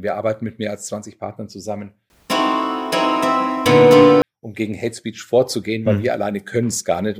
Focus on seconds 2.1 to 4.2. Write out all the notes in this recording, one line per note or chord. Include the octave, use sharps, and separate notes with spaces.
C4 D#4 E4 F#4 A4
F#3 C4 D#4 E4
C4 E5
A#2 D3 B3 D4 D#4
D4 F4 G4 A4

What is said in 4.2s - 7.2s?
um gegen Hate Speech vorzugehen, weil mhm. wir alleine können es gar nicht.